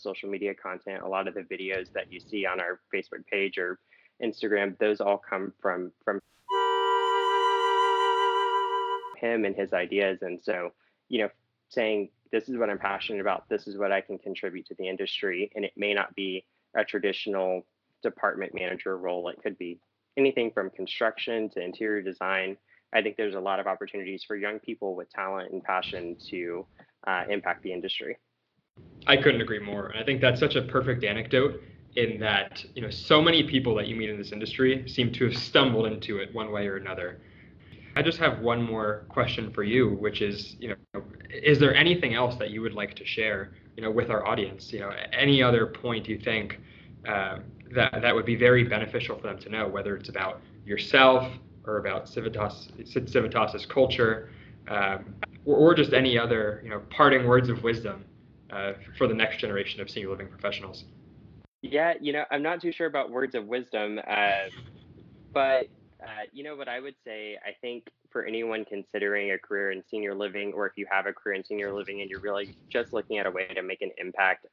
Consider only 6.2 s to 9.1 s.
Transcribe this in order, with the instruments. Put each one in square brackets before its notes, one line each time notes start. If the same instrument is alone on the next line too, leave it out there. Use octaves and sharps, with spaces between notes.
[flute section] G4 A#4 B5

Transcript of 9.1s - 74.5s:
him and his ideas. And so, you know, saying this is what I'm passionate about, this is what I can contribute to the industry, and it may not be a traditional department manager role. It could be anything from construction to interior design I think there's a lot of opportunities for young people with talent and passion to uh, impact the industry. I couldn't agree more. I think that's such a perfect anecdote in that you know so many people that you meet in this industry seem to have stumbled into it one way or another. I just have one more question for you, which is, you know, is there anything else that you would like to share, you know, with our audience? You know, any other point you think uh, that that would be very beneficial for them to know, whether it's about yourself or about Civitas Civitas's culture, um, or, or, just any other, you know, parting words of wisdom uh, for the next generation of senior living professionals. Yeah, you know, I'm not too sure about words of wisdom, uh, but uh, you know what I would say? I think for anyone considering a career in senior living, or if you have a career in senior living and you're really just looking at a way to make an impact,